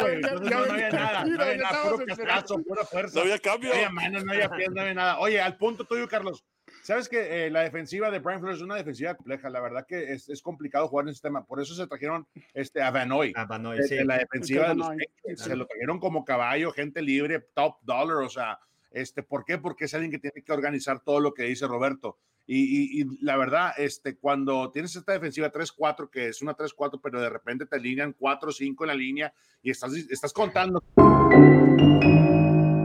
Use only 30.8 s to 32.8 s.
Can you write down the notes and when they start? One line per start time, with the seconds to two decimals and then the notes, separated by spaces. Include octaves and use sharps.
30.97 C#2 E4 C6
31.31 D3 E3 C4 F#4 G4 B6
31.79 G1 F7
32.02 G#1 D#7